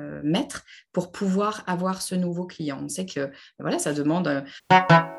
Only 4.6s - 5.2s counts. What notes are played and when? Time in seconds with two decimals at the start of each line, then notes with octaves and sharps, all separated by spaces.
4.70 F#3
4.89 E3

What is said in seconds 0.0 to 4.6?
mettre pour pouvoir avoir ce nouveau client. On sait que voilà, ça demande